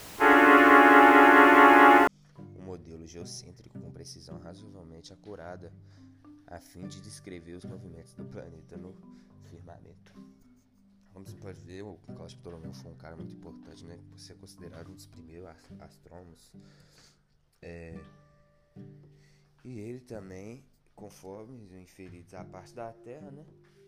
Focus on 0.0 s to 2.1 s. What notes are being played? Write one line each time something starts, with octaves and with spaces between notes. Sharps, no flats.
C#4 D4 F4 F#4 G#4 A4